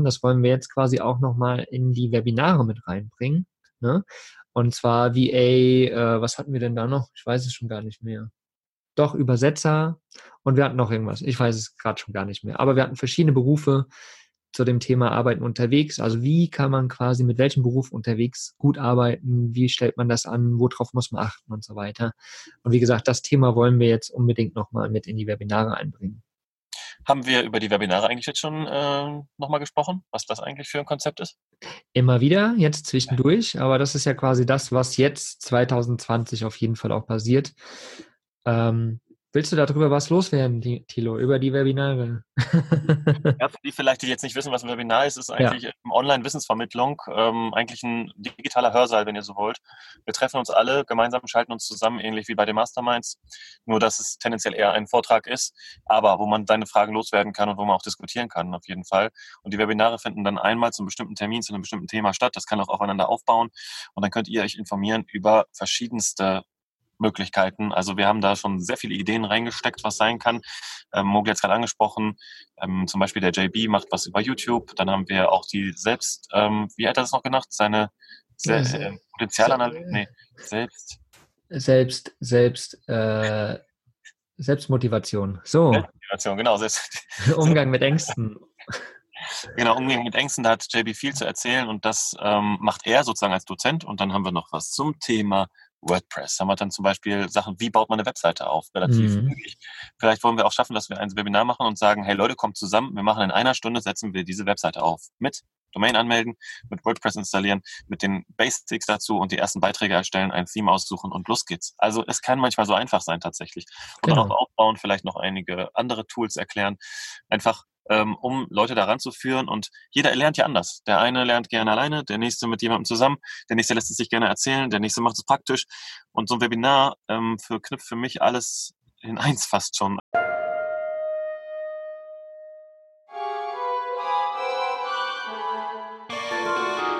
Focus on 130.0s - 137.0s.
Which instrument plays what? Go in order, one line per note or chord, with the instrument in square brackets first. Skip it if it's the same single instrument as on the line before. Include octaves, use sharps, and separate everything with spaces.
[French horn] D#5 [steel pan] F5
[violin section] G4 G#4 F5 C#6
B4
C5 F5 G#5 B5 D6 D#6
G#4 B4 C5 F#5 G5 E6
B5 C#6 D6 F#6 G6
A3 G#4 B5
[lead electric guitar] A#3 [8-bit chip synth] D5 C#6 D6
[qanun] F4 A4 B4 [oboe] A5
[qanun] A3 A#4 [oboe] F4
[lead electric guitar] F#4 [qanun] A4
[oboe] D#4 [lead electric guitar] F#4 G#4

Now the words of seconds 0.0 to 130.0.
Das wollen wir jetzt quasi auch nochmal in die Webinare mit reinbringen. Ne? Und zwar VA, äh, was hatten wir denn da noch? Ich weiß es schon gar nicht mehr. Doch, Übersetzer und wir hatten noch irgendwas. Ich weiß es gerade schon gar nicht mehr. Aber wir hatten verschiedene Berufe zu dem Thema Arbeiten unterwegs. Also wie kann man quasi mit welchem Beruf unterwegs gut arbeiten? Wie stellt man das an? Worauf muss man achten und so weiter? Und wie gesagt, das Thema wollen wir jetzt unbedingt nochmal mit in die Webinare einbringen. Haben wir über die Webinare eigentlich jetzt schon äh, nochmal gesprochen, was das eigentlich für ein Konzept ist? Immer wieder, jetzt zwischendurch, aber das ist ja quasi das, was jetzt 2020 auf jeden Fall auch passiert. Ähm, Willst du darüber was loswerden, Thilo, über die Webinare? ja, für die vielleicht, die jetzt nicht wissen, was ein Webinar ist, ist eigentlich ja. Online-Wissensvermittlung, ähm, eigentlich ein digitaler Hörsaal, wenn ihr so wollt. Wir treffen uns alle gemeinsam, schalten uns zusammen, ähnlich wie bei den Masterminds, nur dass es tendenziell eher ein Vortrag ist, aber wo man seine Fragen loswerden kann und wo man auch diskutieren kann, auf jeden Fall. Und die Webinare finden dann einmal zum bestimmten Termin, zu einem bestimmten Thema statt. Das kann auch aufeinander aufbauen und dann könnt ihr euch informieren über verschiedenste Möglichkeiten. Also wir haben da schon sehr viele Ideen reingesteckt, was sein kann. Ähm, Mogli hat es gerade angesprochen, ähm, zum Beispiel der JB macht was über YouTube. Dann haben wir auch die selbst, ähm, wie hat er das noch genannt? Seine Se äh, Potenzialanalyse, nee, selbst. Selbst, selbst, äh, Selbstmotivation. So. Selbstmotivation, genau. Selbst, Umgang mit Ängsten. Genau, Umgang mit Ängsten, da hat JB viel zu erzählen und das ähm, macht er sozusagen als Dozent. Und dann haben wir noch was zum Thema WordPress. Haben wir dann zum Beispiel Sachen, wie baut man eine Webseite auf? Relativ mhm. möglich. Vielleicht wollen wir auch schaffen, dass wir ein Webinar machen und sagen, hey Leute, kommt zusammen, wir machen in einer Stunde, setzen wir diese Webseite auf. Mit Domain anmelden, mit WordPress installieren, mit den Basics dazu und die ersten Beiträge erstellen, ein Theme aussuchen und los geht's. Also es kann manchmal so einfach sein tatsächlich. Und genau. dann auch aufbauen, vielleicht noch einige andere Tools erklären. Einfach ähm, um Leute daran zu führen. Und jeder lernt ja anders. Der eine lernt gerne alleine, der nächste mit jemandem zusammen, der nächste lässt es sich gerne erzählen, der nächste macht es praktisch. Und so ein Webinar ähm, verknüpft für mich alles in eins fast schon.